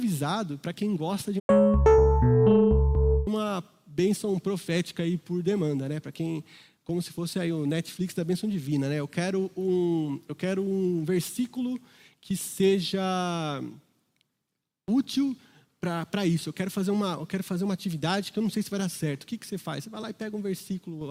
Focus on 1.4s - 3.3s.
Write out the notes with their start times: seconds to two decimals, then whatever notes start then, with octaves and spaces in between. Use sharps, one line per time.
1.49 G#3 C#5
1.74 C#2
1.86 A4
1.98 C#2
2.22 B2
2.47 G#3
2.71 C#2
2.95 C#2